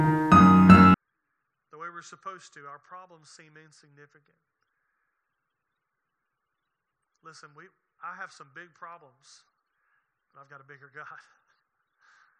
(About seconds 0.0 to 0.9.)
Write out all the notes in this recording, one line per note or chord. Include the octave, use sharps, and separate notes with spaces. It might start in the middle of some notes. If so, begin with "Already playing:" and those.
Already playing: D#3
F#2 D#6
F#2 E6